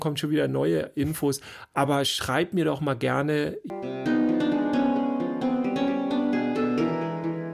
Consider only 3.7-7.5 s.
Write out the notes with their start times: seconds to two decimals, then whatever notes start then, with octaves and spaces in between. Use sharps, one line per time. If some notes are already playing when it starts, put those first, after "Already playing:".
Already playing: G3 F4
3.82 C3
4.06 B3 D#4
4.29 F3
4.40 D4
4.52 G#3
4.73 B3 C#4
4.96 G#3
5.20 F3
5.41 B3 C4
5.64 G3
5.76 C#4
5.88 G3
6.10 B3 D4
6.32 B2 G#4
6.55 B2 A4
6.78 E3 A#4
7.01 G#3
7.24 E3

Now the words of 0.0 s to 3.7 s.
kommt schon wieder neue Infos. Aber schreibt mir doch mal gerne